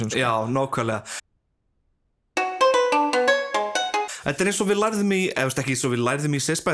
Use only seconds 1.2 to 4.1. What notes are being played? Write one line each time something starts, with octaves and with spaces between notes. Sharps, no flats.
F#4
C5
B4
D4
B3
C#5
G#3
F#5
G#4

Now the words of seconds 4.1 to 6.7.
Þetta er eins og við lærðum í, eða ekki eins og við lærðum í Sispa